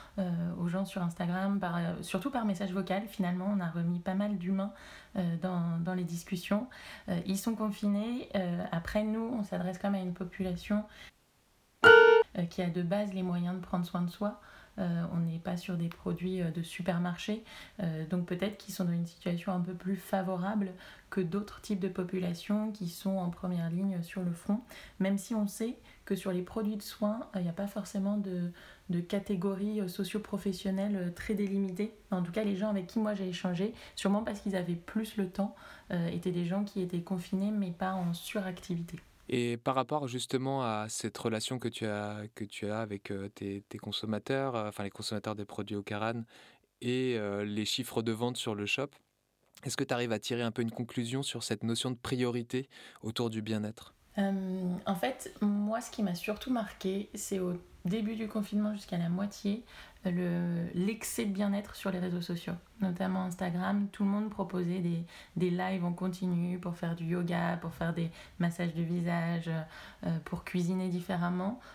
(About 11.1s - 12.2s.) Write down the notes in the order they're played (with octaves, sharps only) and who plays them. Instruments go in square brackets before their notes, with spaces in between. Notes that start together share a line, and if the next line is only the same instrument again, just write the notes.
[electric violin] A4 A#4 [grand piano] F6 F#6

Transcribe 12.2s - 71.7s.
qui a de base les moyens de prendre soin de soi euh, on n'est pas sur des produits euh, de supermarché, euh, donc peut-être qu'ils sont dans une situation un peu plus favorable que d'autres types de populations qui sont en première ligne sur le front, même si on sait que sur les produits de soins, il n'y a pas forcément de, de catégories socio-professionnelles très délimitées. En tout cas, les gens avec qui moi j'ai échangé, sûrement parce qu'ils avaient plus le temps, étaient des gens qui étaient confinés mais pas en suractivité. Et par rapport justement à cette relation que tu as, que tu as avec euh, tes, consommateurs, euh, enfin les consommateurs des produits Ocaran et euh, les chiffres de vente sur le shop, est-ce que tu arrives à tirer un peu une conclusion sur cette notion de priorité autour du bien-être? En fait, moi, ce qui m'a surtout marqué, c'est au début du confinement jusqu'à la moitié, l'excès de bien-être sur les réseaux sociaux, notamment Instagram. Tout le monde proposait des, des, lives en continu pour faire du yoga, pour faire des massages de visage, euh, pour cuisiner différemment.